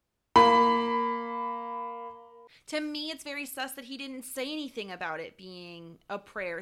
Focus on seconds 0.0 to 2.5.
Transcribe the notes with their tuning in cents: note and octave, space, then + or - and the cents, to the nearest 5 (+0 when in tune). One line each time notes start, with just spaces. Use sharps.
A#3 +0 B5 +15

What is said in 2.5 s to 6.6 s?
To me, it's very sus that he didn't say anything about it being a prayer